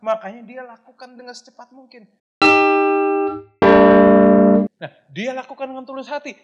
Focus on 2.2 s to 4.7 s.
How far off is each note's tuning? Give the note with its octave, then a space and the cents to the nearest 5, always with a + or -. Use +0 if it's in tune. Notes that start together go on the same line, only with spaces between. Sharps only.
D#4 +0 G4 +20 E6 +40
G3 +20 A#3 -45 D4 -15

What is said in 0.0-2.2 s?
Makanya dia lakukan dengan secepat mungkin.